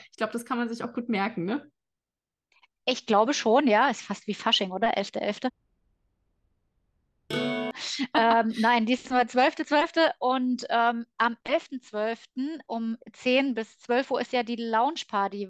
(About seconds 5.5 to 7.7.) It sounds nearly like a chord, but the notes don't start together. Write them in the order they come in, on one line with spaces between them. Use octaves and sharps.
A3 B3 C#5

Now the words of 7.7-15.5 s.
.11. ähm, nein, diesmal 12.12. .12. Und ähm, am 11.12. .12. um 10 bis 12 Uhr ist ja die Lounge Party.